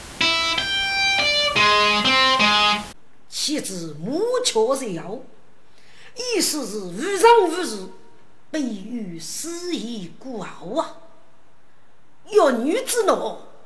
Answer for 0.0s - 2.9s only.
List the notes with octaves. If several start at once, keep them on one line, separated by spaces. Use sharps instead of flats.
E4
G5
D5
G#3
C4
G#3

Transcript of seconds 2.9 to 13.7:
岂知母巧人妖？意思是无上无事，悲于死意孤傲啊！弱女之怒，